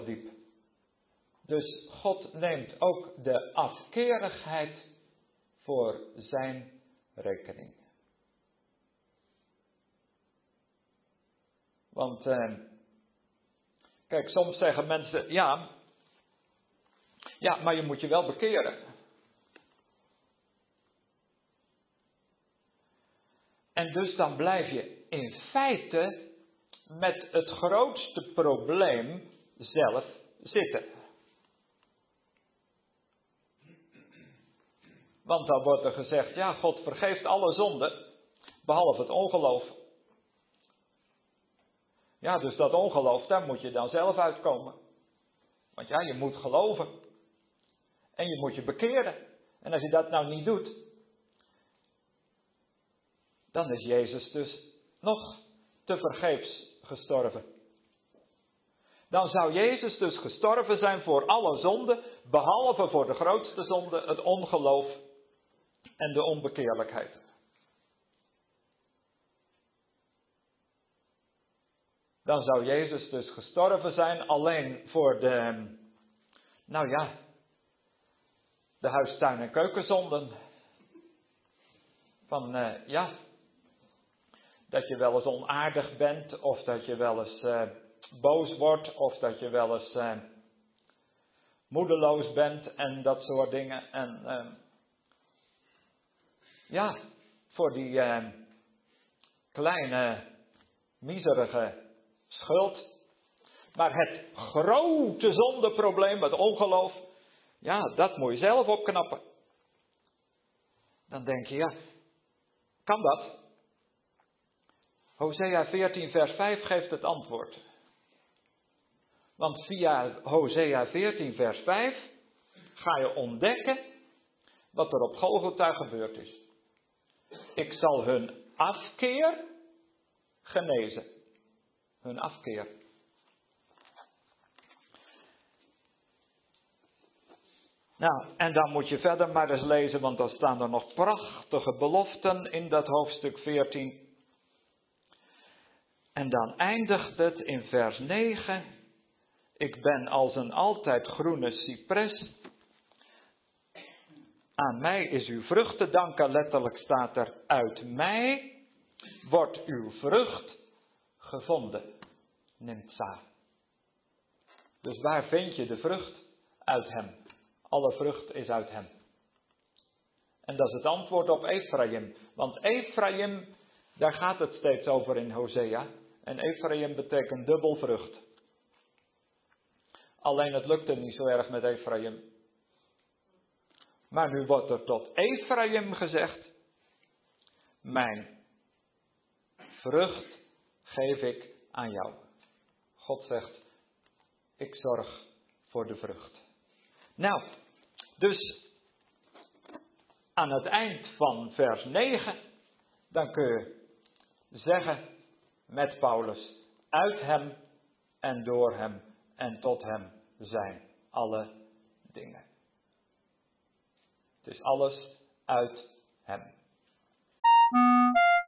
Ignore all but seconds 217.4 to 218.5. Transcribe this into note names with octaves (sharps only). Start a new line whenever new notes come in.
A#5
B3
F5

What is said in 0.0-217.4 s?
diep. Dus God neemt ook de afkerigheid voor zijn rekening. Want, eh, kijk, soms zeggen mensen, ja, ja, maar je moet je wel bekeren. En dus dan blijf je in feite met het grootste probleem zelf zitten. Want dan wordt er gezegd, ja, God vergeeft alle zonden, behalve het ongeloof. Ja, dus dat ongeloof, daar moet je dan zelf uitkomen. Want ja, je moet geloven. En je moet je bekeren. En als je dat nou niet doet, dan is Jezus dus nog te vergeefs gestorven. Dan zou Jezus dus gestorven zijn voor alle zonden, behalve voor de grootste zonde, het ongeloof en de onbekeerlijkheid. Dan zou Jezus dus gestorven zijn alleen voor de, nou ja, de huistuin- en keukenzonden. Van, uh, ja, dat je wel eens onaardig bent, of dat je wel eens uh, boos wordt, of dat je wel eens uh, moedeloos bent en dat soort dingen. En ja, voor die kleine, miserige schuld. Maar het grote zondeprobleem, het ongeloof, ja, dat moet je zelf opknappen. Dan denk je, ja, kan dat? Hosea 14, vers 5 geeft het antwoord. Want via Hosea 14, vers 5 ga je ontdekken wat er op Golgotha gebeurd is. Ik zal hun afkeer genezen. Hun afkeer. Nou, en dan moet je verder maar eens lezen, want dan staan er nog prachtige beloften in dat hoofdstuk 14. En dan eindigt het in vers 9. Ik ben als een altijd groene cipres. Aan mij is uw vrucht te danken, letterlijk staat er, uit mij wordt uw vrucht gevonden. Nimtza. Dus waar vind je de vrucht? Uit hem. Alle vrucht is uit hem. En dat is het antwoord op Ephraim. Want Ephraim, daar gaat het steeds over in Hosea. En Ephraim betekent dubbel vrucht. Alleen het lukte niet zo erg met Ephraim. Maar nu wordt er tot Ephraim gezegd: Mijn vrucht geef ik aan jou. God zegt: Ik zorg voor de vrucht. Nou, dus aan het eind van vers 9, dan kun je zeggen met Paulus, uit hem en door hem en tot hem zijn alle dingen. Het is alles uit hem.